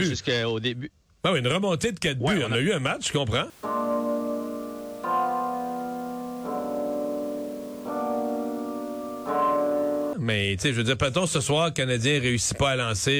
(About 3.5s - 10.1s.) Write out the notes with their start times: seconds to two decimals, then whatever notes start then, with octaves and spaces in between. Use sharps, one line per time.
3.63 A#2 G#3 D4
5.03 F3 B3 F4
6.44 F#2 D3 G#3
7.85 B2 A#3 D4
9.26 F#2 D3 G#3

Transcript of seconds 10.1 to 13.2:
Mais, tu sais, je veux dire, peut-être ce soir, le Canadien réussit pas à lancer,